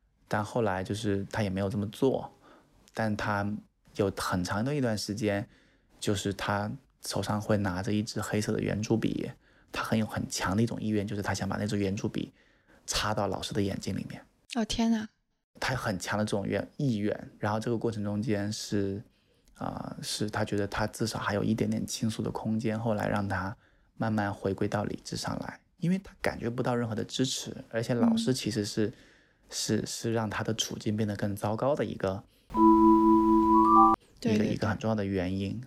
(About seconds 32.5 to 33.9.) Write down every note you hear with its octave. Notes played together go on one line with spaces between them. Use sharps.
A3 E4 B5
B5
C#6
D6
G5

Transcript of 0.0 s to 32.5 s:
但后来就是他也没有这么做，但他有很长的一段时间，就是他手上会拿着一支黑色的圆珠笔，他很有很强的一种意愿，就是他想把那支圆珠笔插到老师的眼睛里面。哦天哪，他有很强的这种愿意愿，然后这个过程中间是，啊、是他觉得他至少还有一点点倾诉的空间，后来让他慢慢回归到理智上来，因为他感觉不到任何的支持，而且老师其实是是是让他的处境变得更糟糕的一个